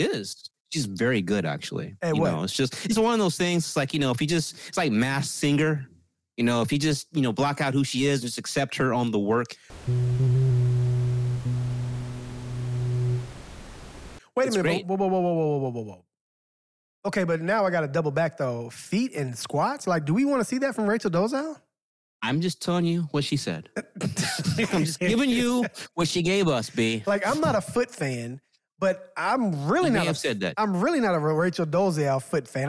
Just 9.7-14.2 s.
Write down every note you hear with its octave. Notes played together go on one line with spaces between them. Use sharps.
B2
C3
B2
C3
B2
B2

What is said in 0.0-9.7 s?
it is. She's very good, actually. At you what? know, it's just it's one of those things. It's like you know, if you just it's like Masked Singer. You know, if you just you know block out who she is, just accept her on the work.